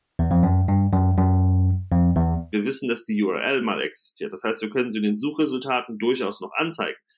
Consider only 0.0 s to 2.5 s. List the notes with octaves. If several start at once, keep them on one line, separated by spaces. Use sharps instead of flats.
E2
F2
F#2
G2
F#2
F#2
F2
E2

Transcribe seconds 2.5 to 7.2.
Wir wissen, dass die URL mal existiert. Das heißt, wir können sie in den Suchresultaten durchaus noch anzeigen.